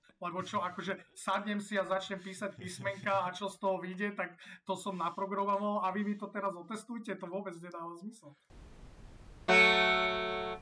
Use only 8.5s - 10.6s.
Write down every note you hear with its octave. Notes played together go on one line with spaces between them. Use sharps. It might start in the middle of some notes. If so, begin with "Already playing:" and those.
F#3 A3 F#4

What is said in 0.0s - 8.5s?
lebo čo, akože sadnem si a začnem písať písmenka a čo z toho vyjde, tak to som naprogramoval a vy mi to teraz otestujte, to vôbec nedáva zmysel.